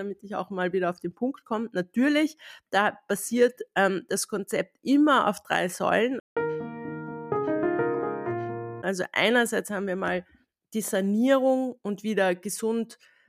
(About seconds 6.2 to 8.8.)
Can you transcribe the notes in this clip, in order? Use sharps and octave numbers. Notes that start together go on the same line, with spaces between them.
D#3 A#4
A#3
D#3
A#3
C#3 G#4
D#4
G#3
F4
C#3 A#4
F4
G#3 G#4
A#2 F4
A#3